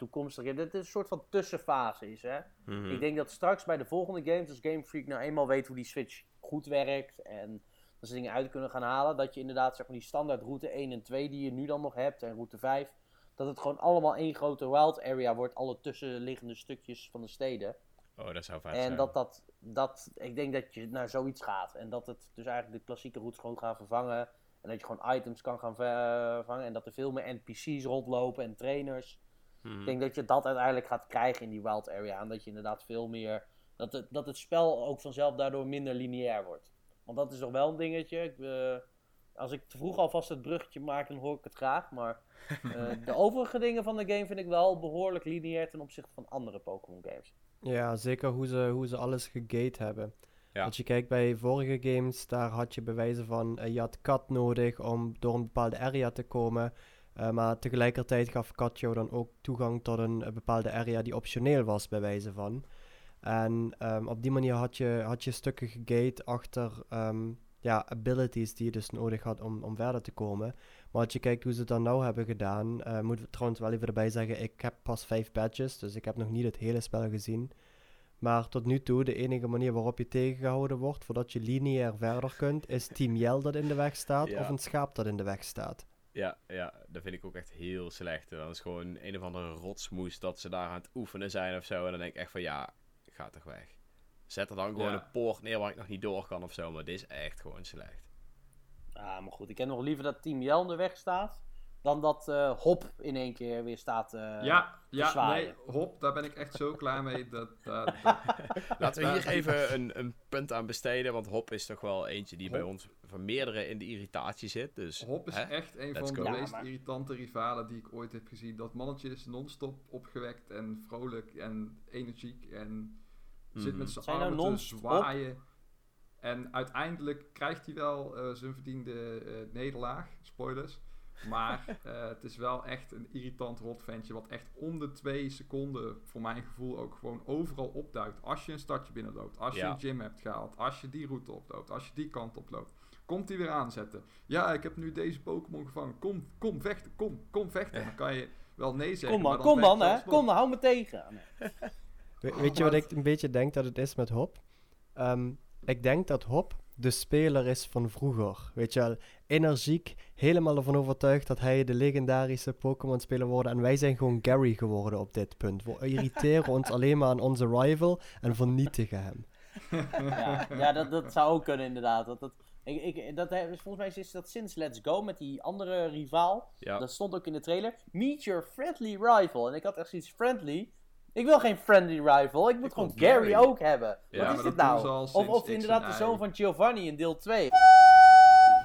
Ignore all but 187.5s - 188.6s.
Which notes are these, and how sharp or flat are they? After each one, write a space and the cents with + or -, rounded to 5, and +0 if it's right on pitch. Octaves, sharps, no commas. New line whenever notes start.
F#5 +25